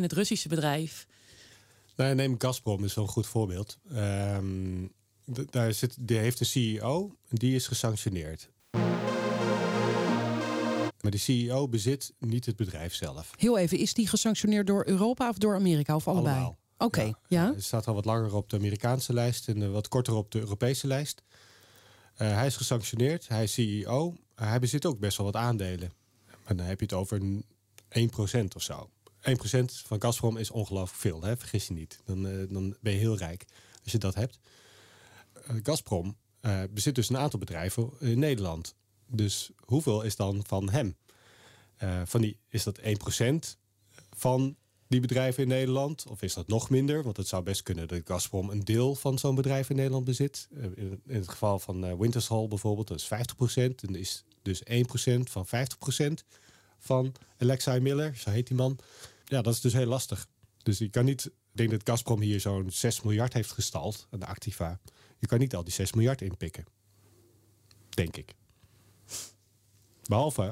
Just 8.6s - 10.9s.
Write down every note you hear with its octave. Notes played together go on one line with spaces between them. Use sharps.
A#2 F3 G#3
C5
A#4
G#4
A#2 A#3 D#4
C5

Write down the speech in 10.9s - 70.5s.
Maar de CEO bezit niet het bedrijf zelf. Heel even, is die gesanctioneerd door Europa of door Amerika of allebei? Oké, okay, ja. Het staat al wat langer op de Amerikaanse lijst en wat korter op de Europese lijst. Uh, hij is gesanctioneerd, hij is CEO. hij bezit ook best wel wat aandelen. Maar dan heb je het over 1% of zo. 1% van Gazprom is ongelooflijk veel, hè? vergis je niet. Dan, uh, dan ben je heel rijk als je dat hebt. Uh, Gazprom bezit dus een aantal bedrijven in Nederland. Dus hoeveel is dan van hem? van die, is dat 1% van die bedrijven in Nederland? Of is dat nog minder? Want het zou best kunnen dat Gazprom een deel van zo'n bedrijf in Nederland bezit. Eh, in het geval van eh, Wintershall bijvoorbeeld, dat is 50%. En is dus 1% van 50% van Alexei Miller, zo heet die man. Ja, dat is dus heel lastig. Dus je kan niet, ik denk dat Gazprom hier zo'n 6 miljard heeft gestald aan de activa. Je kan niet al die 6 miljard inpikken. Denk ik. Behalve